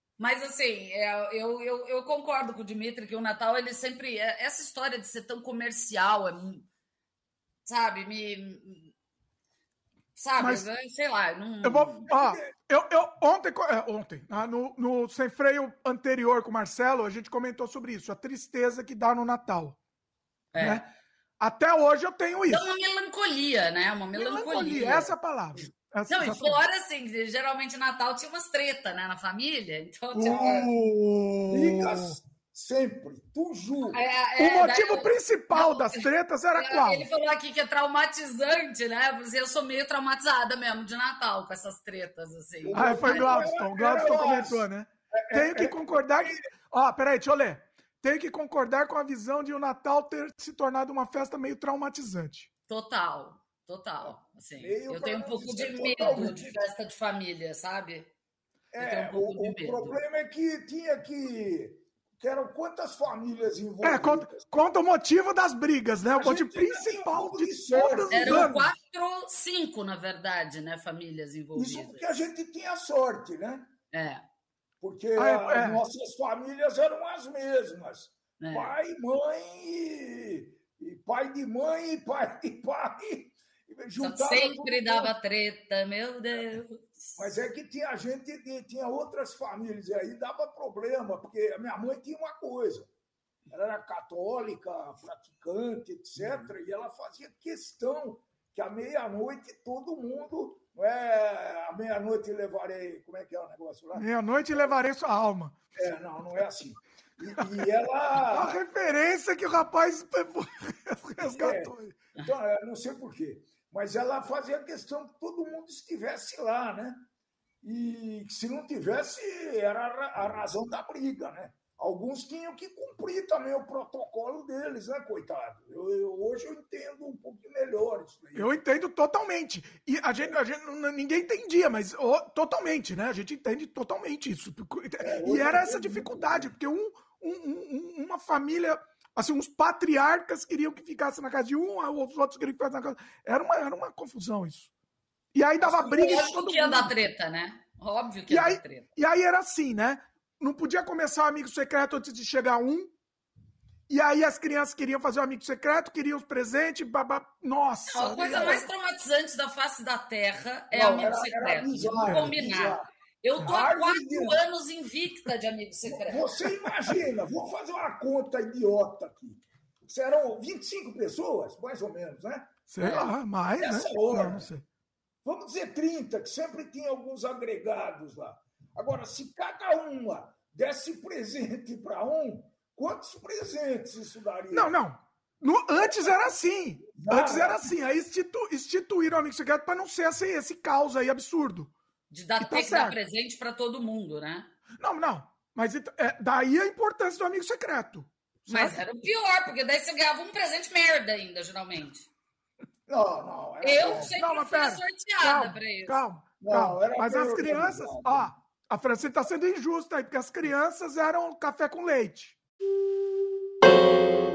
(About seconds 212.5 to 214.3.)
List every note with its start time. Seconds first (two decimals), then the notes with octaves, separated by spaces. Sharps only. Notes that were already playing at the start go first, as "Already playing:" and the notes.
212.61 G4
213.63 F2 F#3 G#4 C5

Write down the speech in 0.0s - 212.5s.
Mas assim, é, eu, eu, eu, concordo com o Dimitri que o Natal, ele sempre. É, essa história de ser tão comercial, é, sabe, me. Sabe, Mas, sei lá. Não... Eu vou. Ah, eu, eu, ontem, é, ontem ah, no, no Sem Freio anterior com o Marcelo, a gente comentou sobre isso, a tristeza que dá no Natal. É. Né? Até hoje eu tenho isso. É uma melancolia, né? Uma melancolia. melancolia essa é a palavra. Essa, não, e fora, assim, geralmente Natal tinha umas treta, né, na família. Então, tinha... Uh, sempre, tu juro. É, é, o motivo daí, principal não, das tretas era é, qual? Ele falou aqui que é traumatizante, né? Eu sou meio traumatizada mesmo de Natal com essas tretas, assim. Ah, foi Gladstone. Gladstone comentou, né? É, Tenho que concordar que... Ó, peraí, deixa eu ler. Tenho que concordar com a visão de o Natal ter se tornado uma festa meio traumatizante. Total. Total. Assim, eu tenho um pouco de medo de festa de família, sabe? É, um o, o problema é que tinha que. que eram quantas famílias envolvidas. É, conta, conta o motivo das brigas, né? O motivo principal de todas Eram quatro, cinco, na verdade, né? Famílias envolvidas. Isso porque a gente tinha sorte, né? É. Porque ah, é, as é. nossas famílias eram as mesmas. É. Pai, mãe e, e, pai de mãe e pai de pai. Sempre dava treta, meu Deus. Mas é que tinha gente, tinha outras famílias, e aí dava problema, porque a minha mãe tinha uma coisa. Ela era católica, praticante, etc. Uhum. E ela fazia questão que à meia-noite todo mundo. Não é à meia-noite levarei. Como é que é o negócio lá? Meia-noite levarei sua alma. É, não, não é assim. E, e ela. A referência que o rapaz resgatou. É, então, eu não sei porquê mas ela fazia questão que todo mundo estivesse lá, né? E se não tivesse, era a razão da briga, né? Alguns tinham que cumprir também o protocolo deles, né, coitado? Eu, eu, hoje eu entendo um pouco melhor isso aí. Eu entendo totalmente. E a gente, a gente ninguém entendia, mas oh, totalmente, né? A gente entende totalmente isso. É, e era essa dificuldade, porque um, um, um, uma família Assim, uns patriarcas queriam que ficasse na casa de um, os outros queriam que ficasse na casa. Era uma, era uma confusão isso. E aí dava briga. Óbvio que ia dar treta, né? Óbvio que ia dar treta. E aí era assim, né? Não podia começar o amigo secreto antes de chegar um. E aí as crianças queriam fazer o um amigo secreto, queriam os presentes, babá. Nossa! a coisa mais traumatizante da face da Terra é Não, amigo era, secreto. Era bizarro, Vamos combinar. Eu tô há quatro anos invicta de amigo secreto. Você imagina, vou fazer uma conta idiota aqui. Serão 25 pessoas, mais ou menos, né? Sei é. lá, mais, Nessa né? hora. Não, não sei. Vamos dizer 30, que sempre tinha alguns agregados lá. Agora, se cada uma desse presente para um, quantos presentes isso daria? Não, não. No, antes era assim. Antes era assim. Aí institu, instituíram o amigo secreto para não ser esse, esse caos aí absurdo. De dar, tá ter que dar presente para todo mundo, né? Não, não. Mas é, daí a importância do amigo secreto. Mas era o pior, porque daí você ganhava um presente merda ainda, geralmente. Não, não. eu bom. sempre não, fui pera, sorteada para isso. Calma, calma. Não, mas as crianças, ó, a Francine está sendo injusta aí, porque as crianças eram café com leite.